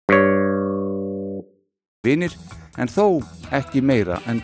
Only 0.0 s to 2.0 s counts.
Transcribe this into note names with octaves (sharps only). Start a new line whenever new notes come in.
G2 C#5